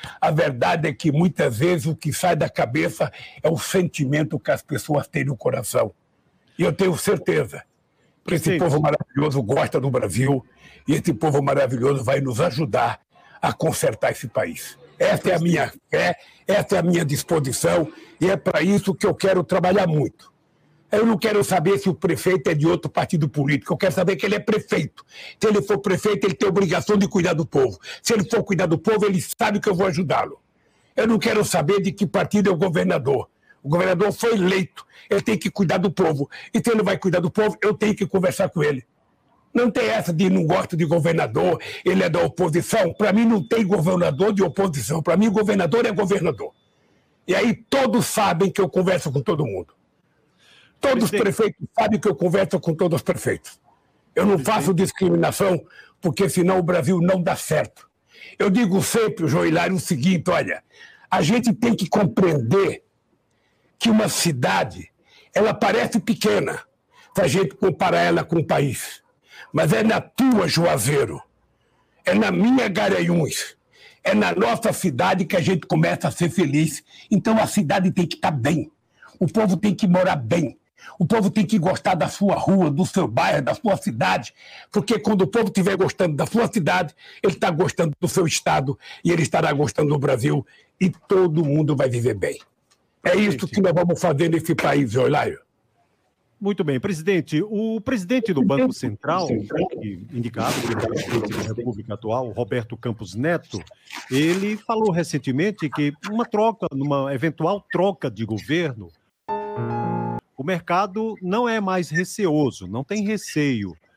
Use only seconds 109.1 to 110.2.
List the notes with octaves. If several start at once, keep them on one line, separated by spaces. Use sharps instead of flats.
G#3 A5
A#2
G#5
F3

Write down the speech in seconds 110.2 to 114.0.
o mercado não é mais receoso, não tem receio,